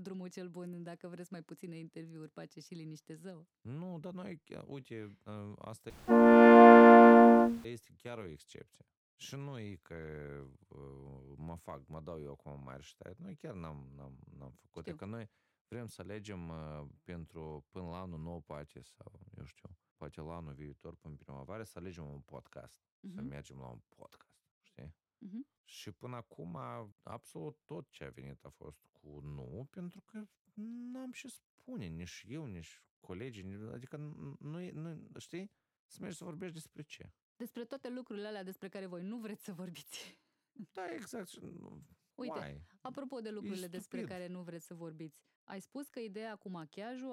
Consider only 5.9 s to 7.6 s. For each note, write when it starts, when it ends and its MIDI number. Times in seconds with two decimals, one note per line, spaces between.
6.10 7.59 58
6.10 7.42 62
6.10 7.42 65